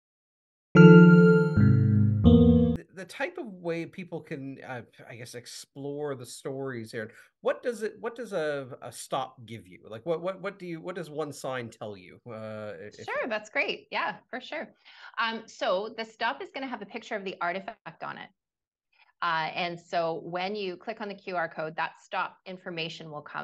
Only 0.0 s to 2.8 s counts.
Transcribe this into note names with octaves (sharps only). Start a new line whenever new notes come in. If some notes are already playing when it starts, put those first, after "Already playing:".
D#3 F3 A4 F6
G#2 C3
E2 A#3 B3